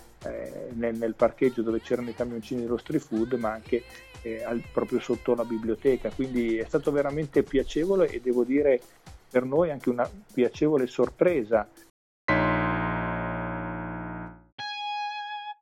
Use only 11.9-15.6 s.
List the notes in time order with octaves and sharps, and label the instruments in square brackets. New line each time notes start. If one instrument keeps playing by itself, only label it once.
[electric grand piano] A#1 D#4 C#5 C6 B6
[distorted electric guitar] G#5